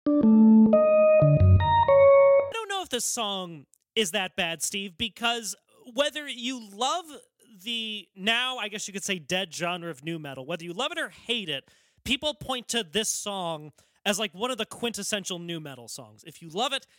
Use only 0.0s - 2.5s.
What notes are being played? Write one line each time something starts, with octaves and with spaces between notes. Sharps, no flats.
D4
A3
D#5
D3
F#2
A#5
C#5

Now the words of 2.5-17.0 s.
don't know if this song is that bad, Steve, because whether you love the now, I guess you could say, dead genre of nu metal, whether you love it or hate it, people point to this song as like one of the quintessential nu metal songs. If you love it,